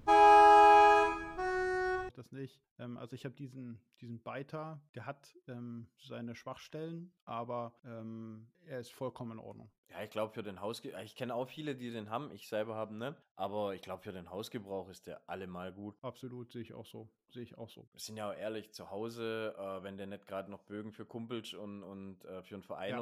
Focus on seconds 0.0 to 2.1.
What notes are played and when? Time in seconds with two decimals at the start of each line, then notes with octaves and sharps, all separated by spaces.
0.08 E4 G#4 G#5
1.38 F#4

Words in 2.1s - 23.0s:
ich das nicht. Ähm, also ich habe diesen, diesen Biter, der hat ähm, seine Schwachstellen, aber ähm, er ist vollkommen in Ordnung. Ja, ich glaube für den Hausgebrauch, ich kenne auch viele, die den haben, ich selber habe ne, aber ich glaube für den Hausgebrauch ist der allemal gut. Absolut, sehe ich auch so, sehe ich auch so. Wir sind ja auch ehrlich, zu Hause, äh, wenn der nicht gerade noch Bögen für Kumpels und, und äh, für einen Verein ja.